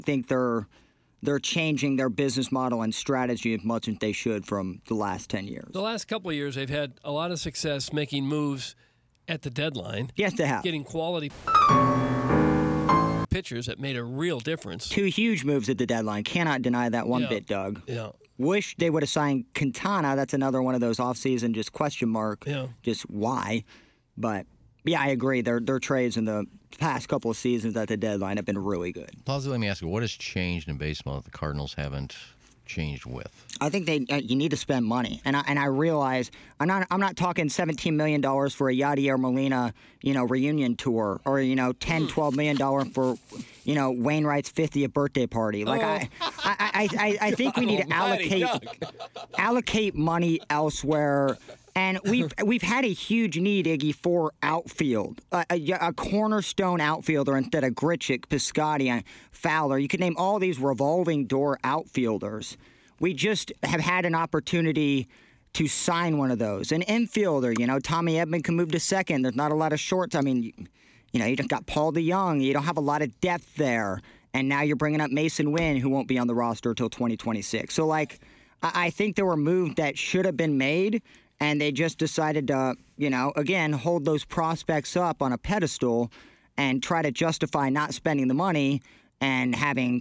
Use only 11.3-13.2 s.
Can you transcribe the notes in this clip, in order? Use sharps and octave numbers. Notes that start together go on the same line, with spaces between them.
E6
D#6
D6
E1 E2 C3 C#6
D#2 D#3 G#3 B3
A1 A2 E3 C6